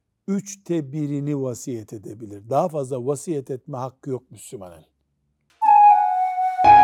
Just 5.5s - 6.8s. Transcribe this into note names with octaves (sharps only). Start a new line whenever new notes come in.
A5
G#5
F#5
G#5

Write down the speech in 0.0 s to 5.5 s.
üçte birini vasiyet edebilir. Daha fazla vasiyet etme hakkı yok Müslümanın.